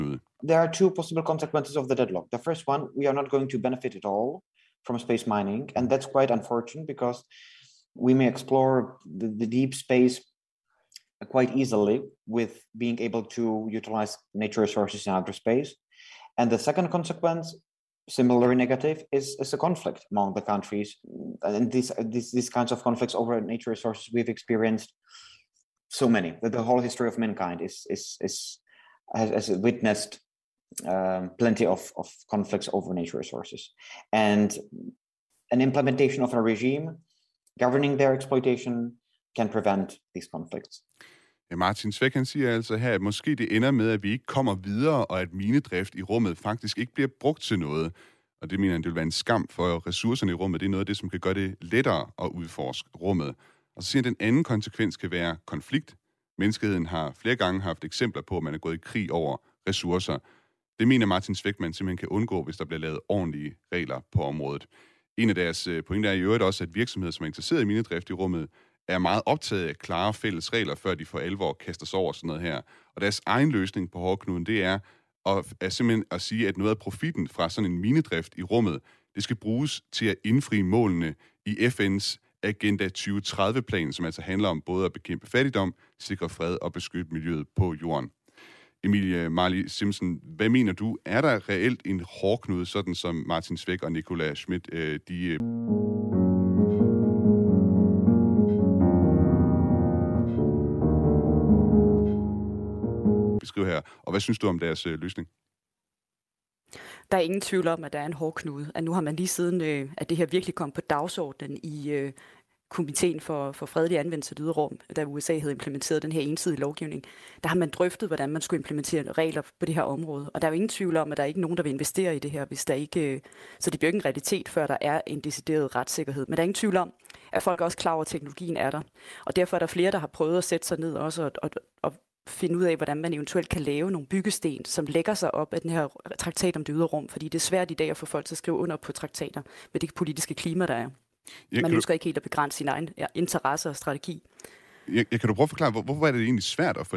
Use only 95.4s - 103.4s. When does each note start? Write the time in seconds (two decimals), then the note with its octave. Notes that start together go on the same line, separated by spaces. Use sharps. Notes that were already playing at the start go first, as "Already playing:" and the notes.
Already playing: A#2 A#3
95.67 G#2 G#3
96.12 F#2 F#3
96.57 G#2 G#3
96.79 A#2 A#3
97.02 G#2 G#3
97.24 G#2 G#3
97.46 F#2 F#3
97.76 G#2 G#3
98.07 A#2 A#3
98.36 G#2 G#3
98.58 F#2 F#3
98.80 F2 F3
99.02 D#2 D#3
99.25 B2
99.70 A#2
100.14 A#2
100.37 D2 D3
100.81 D#2 D#3
101.04 D2 D3
101.26 D#2 D#3
101.48 G#2 G#3
101.71 G#2 G#3
102.83 A#2 A#3
103.05 G#2 G#3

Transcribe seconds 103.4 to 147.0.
beskriver her? Og hvad synes du om deres øh, løsning? Der er ingen tvivl om, at der er en hårdknude. At nu har man lige siden, at det her virkelig kom på dagsordenen i komiteen for, for fredelig anvendelse af lydrum, da USA havde implementeret den her ensidige lovgivning, der har man drøftet, hvordan man skulle implementere regler på det her område. Og der er jo ingen tvivl om, at der er ikke nogen, der vil investere i det her, hvis der ikke... Øh, så det bliver ikke en realitet, før der er en decideret retssikkerhed. Men der er ingen tvivl om, at folk er også klar over, at teknologien er der. Og derfor er der flere, der har prøvet at sætte sig ned også og, og, og finde ud af, hvordan man eventuelt kan lave nogle byggesten, som lægger sig op af den her traktat om det ydre rum, fordi det er svært i dag at få folk til at skrive under på traktater med det politiske klima, der er. Ja, Man ønsker ikke helt at begrænse sin egen ja, interesse og strategi. du, ja, kan du prøve at forklare, hvor, hvorfor er det egentlig svært at få